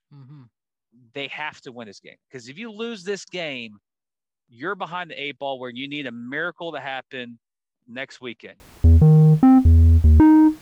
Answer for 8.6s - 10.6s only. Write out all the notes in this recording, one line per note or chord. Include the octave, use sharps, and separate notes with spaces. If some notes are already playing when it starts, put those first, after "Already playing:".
E2
D#3
C4
E2
D#2
D#4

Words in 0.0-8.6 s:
Mm-hmm. They have to win this game because if you lose this game, you're behind the eight ball where you need a miracle to happen next weekend.